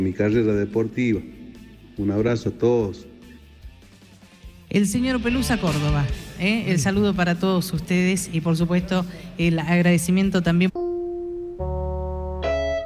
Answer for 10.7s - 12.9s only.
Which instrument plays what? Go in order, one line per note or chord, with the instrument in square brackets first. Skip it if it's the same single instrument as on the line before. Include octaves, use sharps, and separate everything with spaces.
[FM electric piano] F4
[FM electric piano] D2 [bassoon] F#3
[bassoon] C#3 [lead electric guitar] E5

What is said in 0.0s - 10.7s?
mi carrera deportiva. Un abrazo a todos. El señor Pelusa Córdoba, ¿eh? el saludo para todos ustedes y por supuesto el agradecimiento también